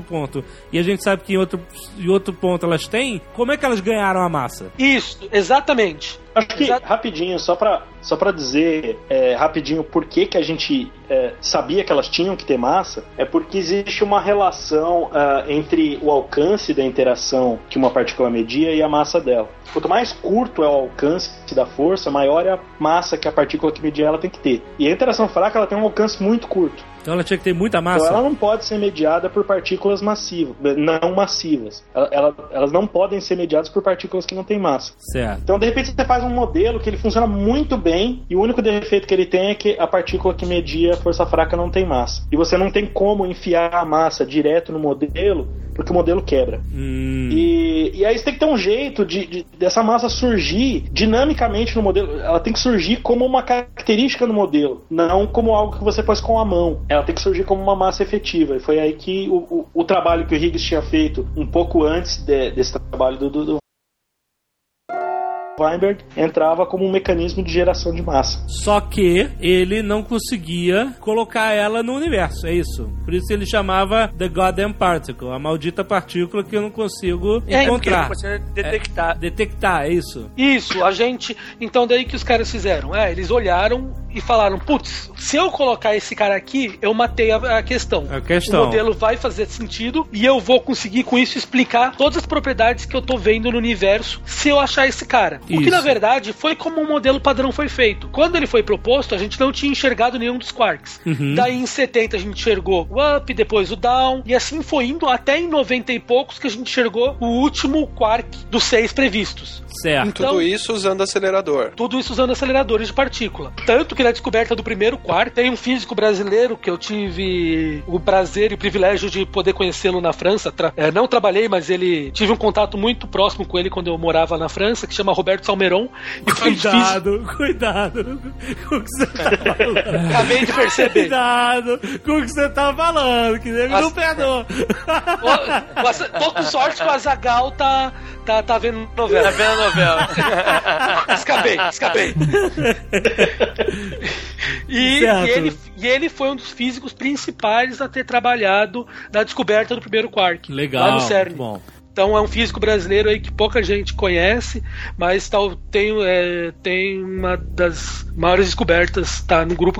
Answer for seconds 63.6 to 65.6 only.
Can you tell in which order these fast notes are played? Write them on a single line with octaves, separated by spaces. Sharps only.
F5 F#4 D#5 A5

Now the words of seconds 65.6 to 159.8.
Weinberg entrava como um mecanismo de geração de massa. Só que ele não conseguia colocar ela no universo, é isso. Por isso ele chamava The Goddamn Particle, a maldita partícula que eu não consigo É, encontrar. Você detectar. Detectar, é isso. Isso, a gente. Então, daí que os caras fizeram? É, eles olharam e falaram: putz, se eu colocar esse cara aqui, eu matei a, a questão. A questão. O modelo vai fazer sentido e eu vou conseguir com isso explicar todas as propriedades que eu tô vendo no universo se eu achar esse cara. O que Isso. na verdade foi como o modelo padrão foi feito. Quando ele foi proposto, a gente não tinha enxergado nenhum dos quarks. Uhum. Daí em 70 a gente enxergou o up, depois o down, e assim foi indo até em 90 e poucos que a gente enxergou o último quark dos seis previstos. Certo. Então- Tudo isso usando acelerador. Tudo isso usando aceleradores de partícula. Tanto que na descoberta do primeiro quark, tem um físico brasileiro que eu tive o prazer e o privilégio de poder conhecê-lo na França. Tra- é, não trabalhei, mas ele tive um contato muito próximo com ele quando eu morava na França, que chama Roberto Salmeron. E foi um físico. Cuidado, cuidado com o que você tá falando. Acabei de perceber. Cuidado com o que você tá falando, que nego não Nossa. perdoa. Ô, nossa, Tô com sorte que o Azagal tá, tá, tá vendo novela. Tá vendo a novela? escapei, escapei. E, e ele, e ele foi um dos físicos principais a ter trabalhado na descoberta do primeiro quark. Legal. Lá no CERN. Bom. Então é um físico brasileiro aí que pouca gente conhece, mas tal, tem, é, tem uma das maiores descobertas, tá no grupo